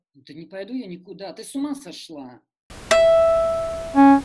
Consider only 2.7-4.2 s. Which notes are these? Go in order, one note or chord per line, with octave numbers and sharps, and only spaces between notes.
E5
C#4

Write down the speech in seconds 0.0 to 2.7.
Да не пойду я никуда, ты с ума сошла.